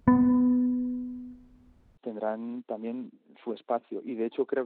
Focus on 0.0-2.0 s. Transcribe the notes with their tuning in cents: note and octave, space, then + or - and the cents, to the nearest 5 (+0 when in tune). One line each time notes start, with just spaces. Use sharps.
B3 +15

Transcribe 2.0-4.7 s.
tendrán también su espacio y de hecho creo